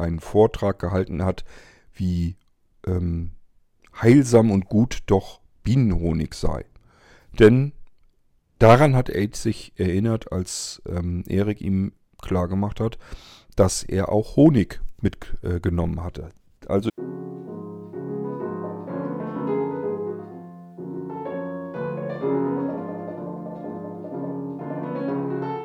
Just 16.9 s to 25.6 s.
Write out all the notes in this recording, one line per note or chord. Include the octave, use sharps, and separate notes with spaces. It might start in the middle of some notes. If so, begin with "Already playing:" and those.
F2 C#3 F3 F#4
G#2 F3
C#2 C#3 F3 F#4
G#3
B3
G#2 F3 F#4
D4
D2 D3 F3 C#4
B3
A3
F#2 D3 F3 B3
G#4
A4
B4
G#2 F3 G#4
G#4
F#4
F4
F2 F3
F#2 D3 F3 F#4
F#4
A4
F#2 F3 C#5
D2 D3 F3 B4
C#5
D5
F#2 C#3 F3 G#4
F#4
B3
C#4
G#2 F3 D4
F4
D4
F4
D4
D2 D3 F3 F4
D4
F4
D4
F4
G#2 F3 D4
F4
D4
F4
D4
F#2 C#3 F3 F4
D4
F#2 D3 F3 F4
D4
A3
B3
C#4
C#2 C#3 F3
F4
F#4
A4